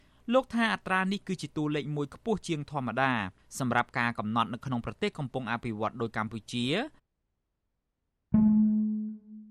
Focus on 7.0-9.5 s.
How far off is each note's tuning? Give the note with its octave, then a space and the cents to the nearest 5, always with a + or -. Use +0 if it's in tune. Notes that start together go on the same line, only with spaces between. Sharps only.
A3 -45